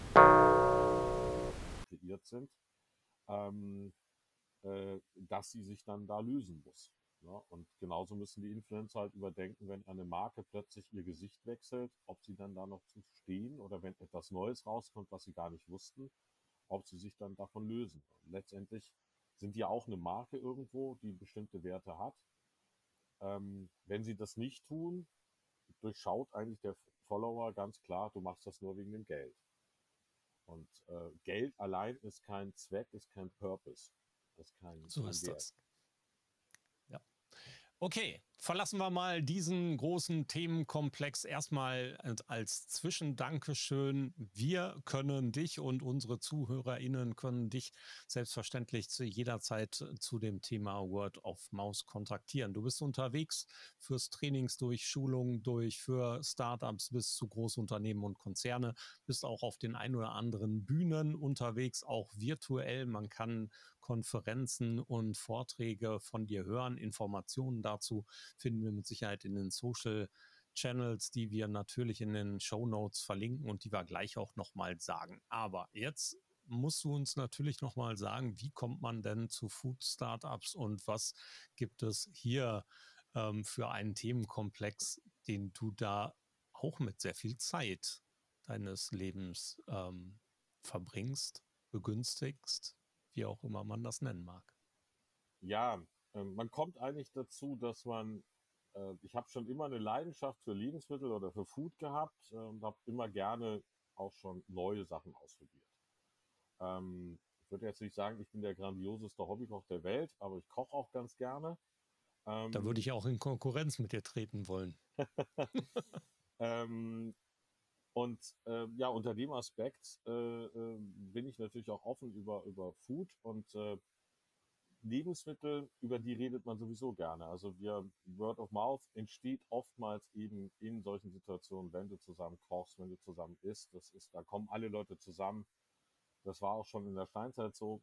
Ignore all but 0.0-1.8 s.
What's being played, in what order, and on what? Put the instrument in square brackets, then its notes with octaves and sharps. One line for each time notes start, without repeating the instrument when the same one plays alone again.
[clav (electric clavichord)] B1 D#3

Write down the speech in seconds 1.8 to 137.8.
kreiert sind, ähm, äh, dass sie sich dann da lösen muss. Ja, ne? und genauso müssen die Influencer halt überdenken, wenn eine Marke plötzlich ihr Gesicht wechselt, ob sie dann da noch zu stehen oder wenn etwas Neues rauskommt, was sie gar nicht wussten, ob sie sich dann davon lösen. Letztendlich sind die auch eine Marke irgendwo, die bestimmte Werte hat. Ähm, wenn sie das nicht tun, durchschaut eigentlich der Follower ganz klar, du machst das nur wegen dem Geld. Und äh, Geld allein ist kein Zweck, ist kein Purpose. Das ist kein, so kein ist Wert. das. Ja. Okay, verlassen wir mal diesen großen Themenkomplex erstmal als Zwischendankeschön. Wir können dich und unsere ZuhörerInnen können dich selbstverständlich zu jeder Zeit zu dem Thema Word of Mouse kontaktieren. Du bist unterwegs fürs Trainings durch, Schulungen durch, für Startups bis zu Großunternehmen und Konzerne, bist auch auf den ein oder anderen Bühnen unterwegs, auch virtuell. Man kann Konferenzen und Vorträge von dir hören, Informationen dazu finden wir mit Sicherheit in den Social Channels, die wir natürlich in den Show Notes verlinken und die wir gleich auch nochmal sagen. Aber jetzt musst du uns natürlich nochmal sagen, wie kommt man denn zu Food Startups und was gibt es hier ähm, für einen Themenkomplex, den du da auch mit sehr viel Zeit deines Lebens ähm, verbringst, begünstigst, wie auch immer man das nennen mag. Ja, ähm, man kommt eigentlich dazu, dass man, äh, ich habe schon immer eine Leidenschaft für Lebensmittel oder für Food gehabt äh, und habe immer gerne auch schon neue Sachen ausprobiert. Ähm, ich würde jetzt nicht sagen, ich bin der grandioseste Hobbykoch der Welt, aber ich koche auch ganz gerne. Ähm, da würde ich auch in Konkurrenz mit dir treten wollen. ähm, und äh, ja, unter dem Aspekt äh, äh, bin ich natürlich auch offen über, über Food und äh, Lebensmittel, über die redet man sowieso gerne. Also wir, Word of Mouth entsteht oftmals eben in solchen Situationen, wenn du zusammen kochst, wenn du zusammen isst. Das ist, da kommen alle Leute zusammen. Das war auch schon in der Steinzeit so.